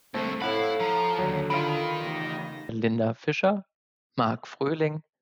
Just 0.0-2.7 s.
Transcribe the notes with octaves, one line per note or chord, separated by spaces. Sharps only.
C2 D3 A3 C4
A2 E4 A4 F5 F#5 B5
F3 A#5
D#2 D3 F#3
D#3 F4 B5
E2 C#3 A#6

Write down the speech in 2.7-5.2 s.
Linda Fischer, Marc Fröhling,